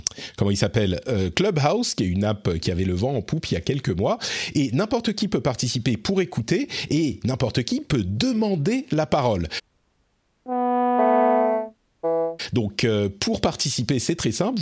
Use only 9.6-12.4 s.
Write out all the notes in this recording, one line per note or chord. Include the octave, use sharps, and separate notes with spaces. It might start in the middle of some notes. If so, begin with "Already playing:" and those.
B3
A3
E3